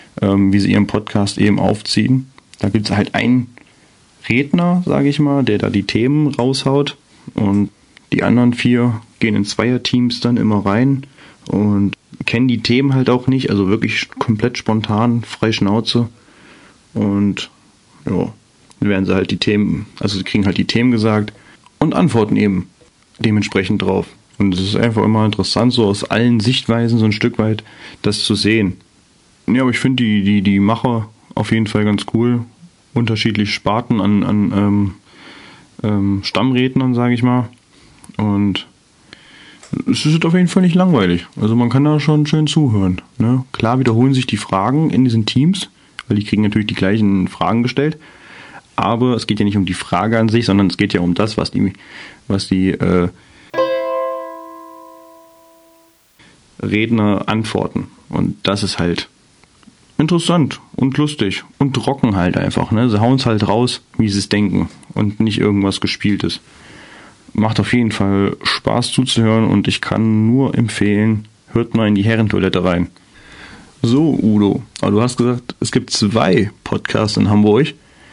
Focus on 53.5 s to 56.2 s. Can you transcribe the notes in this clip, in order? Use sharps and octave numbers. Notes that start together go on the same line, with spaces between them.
E4 C5